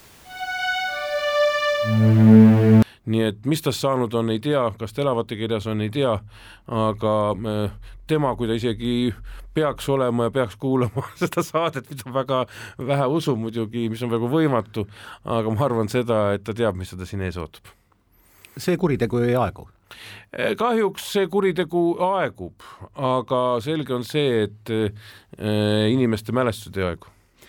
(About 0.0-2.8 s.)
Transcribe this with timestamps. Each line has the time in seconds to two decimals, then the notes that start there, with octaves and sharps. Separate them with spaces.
0.23 F#5
0.85 D5
1.81 A2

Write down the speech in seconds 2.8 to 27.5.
nii et mis tast saanud on, ei tea, kas ta elavate kirjas on, ei tea, aga äh, tema, kui ta isegi peaks olema ja peaks kuulama seda saadet, mida väga vähe usub muidugi, mis on väga võimatu, aga ma arvan seda, et ta teab, mis teda siin ees ootab see kuritegu ei aegu? Eh, kahjuks see kuritegu aegub, aga selge on see, et eh, inimeste mälestused ei aegu.